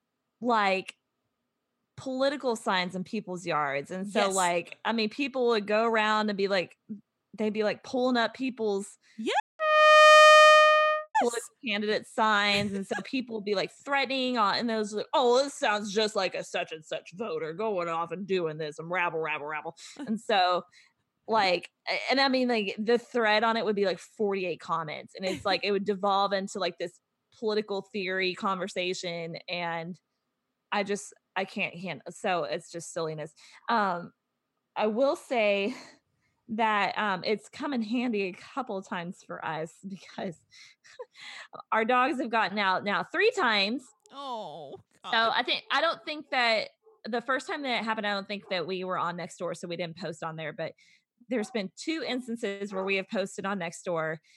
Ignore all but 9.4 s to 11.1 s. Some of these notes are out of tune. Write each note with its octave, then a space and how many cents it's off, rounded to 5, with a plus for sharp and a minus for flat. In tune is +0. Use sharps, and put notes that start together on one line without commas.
D#5 -25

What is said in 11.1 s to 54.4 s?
political candidate signs. And so people would be like threatening on, and those like, oh, this sounds just like a such and such voter going off and doing this and rabble, rabble, rabble. and so, like, and I mean, like, the thread on it would be like 48 comments. And it's like, it would devolve into like this political theory conversation. And I just, I can't handle. So it's just silliness. Um, I will say, that um, it's come in handy a couple times for us because our dogs have gotten out now three times. Oh, God. so I think I don't think that the first time that it happened, I don't think that we were on next door, so we didn't post on there. But there's been two instances where we have posted on next door,